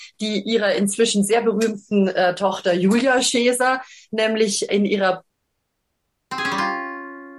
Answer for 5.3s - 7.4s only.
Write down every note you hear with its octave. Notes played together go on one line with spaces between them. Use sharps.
C4
G#4
C#4
G3
F4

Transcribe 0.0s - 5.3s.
die ihrer inzwischen sehr berühmten äh, Tochter Julia Scheser nämlich in ihrer